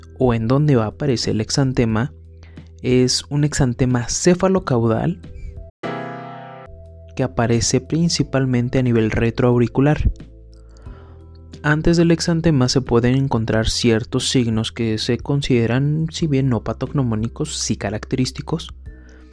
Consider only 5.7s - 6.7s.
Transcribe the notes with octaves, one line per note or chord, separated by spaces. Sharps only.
C3 E3 A#3 E4 G#4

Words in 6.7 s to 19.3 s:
que aparece principalmente a nivel retroauricular. Antes del exantema se pueden encontrar ciertos signos que se consideran, si bien no patognomónicos, sí característicos,